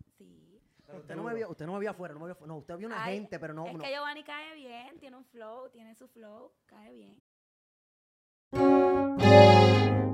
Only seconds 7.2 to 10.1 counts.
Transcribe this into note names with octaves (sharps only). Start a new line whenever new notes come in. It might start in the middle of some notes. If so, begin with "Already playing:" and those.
C#4 F#4 C#5 D5
G#2 F#3 C4 G#4 D5 A5
D#2 B3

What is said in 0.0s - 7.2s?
Sí. Pero usted no me vio, usted no me vio afuera, no me vio afuera. No, usted vio una Ay, gente, pero no. Es no. que Giovanni cae bien, tiene un flow, tiene su flow, cae bien.